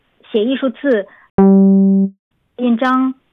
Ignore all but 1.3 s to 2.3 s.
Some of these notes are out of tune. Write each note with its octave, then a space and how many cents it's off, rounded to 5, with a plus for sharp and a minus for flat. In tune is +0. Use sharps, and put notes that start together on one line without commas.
G3 -15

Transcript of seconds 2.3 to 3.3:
印章、